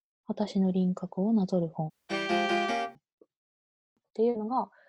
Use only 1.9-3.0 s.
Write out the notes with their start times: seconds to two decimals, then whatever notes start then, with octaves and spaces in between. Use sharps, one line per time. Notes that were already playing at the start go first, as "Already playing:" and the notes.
2.10 E3 G3 G4
2.29 F3 G#3
2.49 F3 G#3
2.69 A#3 C#4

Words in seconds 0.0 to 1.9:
私の輪郭をなぞる本。